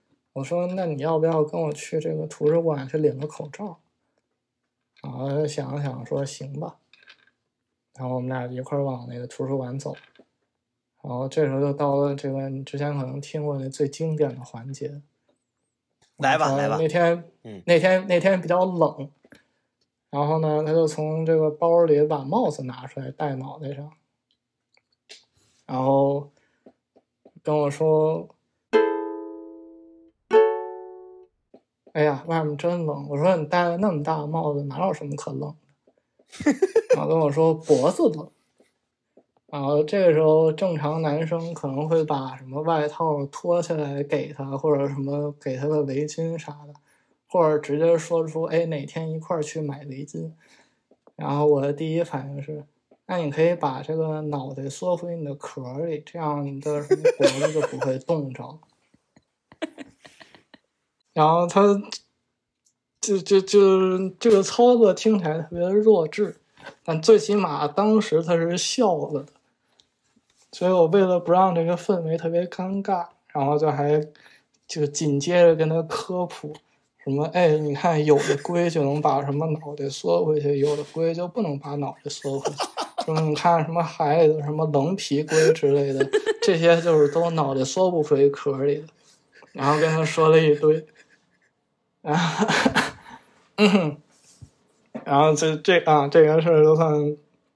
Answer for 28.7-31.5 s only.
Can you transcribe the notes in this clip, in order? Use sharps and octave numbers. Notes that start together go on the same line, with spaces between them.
E4 G#4 A4 C5
F#4 A4 C#5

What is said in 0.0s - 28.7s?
我说那你要不要跟我去这个图书馆去领个口罩？然后想了想说行吧，然后我们俩一块儿往那个图书馆走。然后这时候就到了这个你之前可能听过的最经典的环节，来吧来吧。那天，那天那天比较冷，然后呢，他就从这个包里把帽子拿出来戴脑袋上，然后跟我说